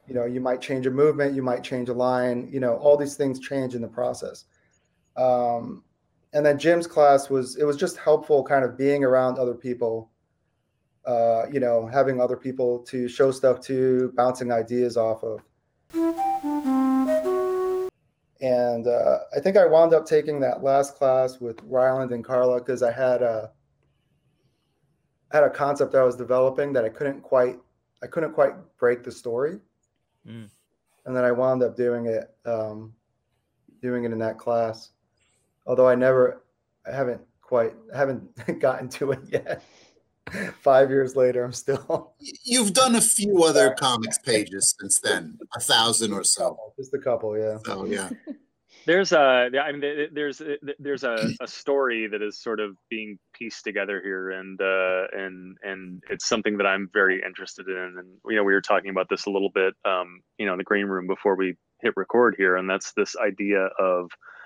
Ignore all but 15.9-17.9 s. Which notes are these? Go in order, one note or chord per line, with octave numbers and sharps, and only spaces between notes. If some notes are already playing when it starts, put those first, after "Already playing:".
E4
G5
D4
C4
D#5
F#4